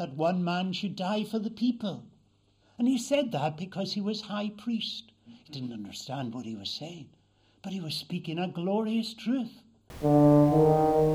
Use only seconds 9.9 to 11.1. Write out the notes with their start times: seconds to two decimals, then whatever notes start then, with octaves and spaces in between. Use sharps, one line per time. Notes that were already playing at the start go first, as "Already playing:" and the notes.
10.03 D3
10.51 D#3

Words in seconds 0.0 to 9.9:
that one man should die for the people. And he said that because he was high priest. He didn't understand what he was saying, but he was speaking a glorious truth.